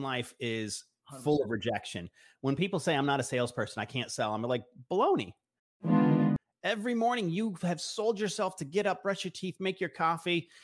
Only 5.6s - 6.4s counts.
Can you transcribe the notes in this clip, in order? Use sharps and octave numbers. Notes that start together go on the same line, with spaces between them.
E3 G#3 B3 D4 F4
D#3
D3
D#3